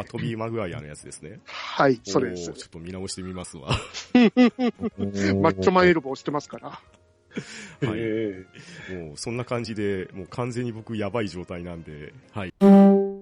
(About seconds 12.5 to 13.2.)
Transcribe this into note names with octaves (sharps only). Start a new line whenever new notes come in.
G3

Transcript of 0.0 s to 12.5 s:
トビー・マグワイアのやつですね。はい、それです。ちょっと見直してみますわ。ー マッチョマンエルボーしてますから。はい。えもう、そんな感じで、もう完全に僕やばい状態なんで、はい。